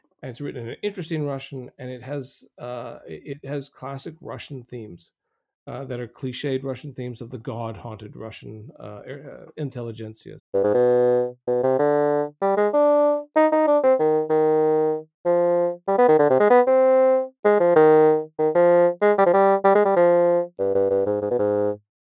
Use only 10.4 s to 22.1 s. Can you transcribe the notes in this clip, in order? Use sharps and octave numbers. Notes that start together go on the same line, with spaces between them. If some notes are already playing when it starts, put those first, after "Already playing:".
G2
G#2
B2
B2
C3
D3
G3
G#3
D4
D#4
D#4
D4
C4
D#3
D#3
F3
G3
B3
D#3
D3
C3
G#3
B3
C4
G#3
F3
D#3
D#3
F3
G#3
G3
F3
G3
G3
G#3
G3
F3
G2
G2
G2
G#2
G#2
B2
G#2